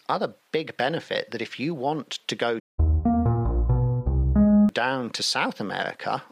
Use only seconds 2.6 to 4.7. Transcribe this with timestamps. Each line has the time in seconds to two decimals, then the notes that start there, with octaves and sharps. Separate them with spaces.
2.79 D#2
3.05 A#3
3.26 A#2
3.45 A#1
3.69 B2
4.06 C2
4.36 G#3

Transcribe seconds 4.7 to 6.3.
down to South America